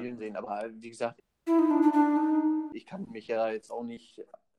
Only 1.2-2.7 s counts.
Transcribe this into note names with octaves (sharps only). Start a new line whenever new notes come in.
E4
D#4
D4
D4
D4
D#4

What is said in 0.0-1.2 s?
spielen sehen. Aber wie gesagt,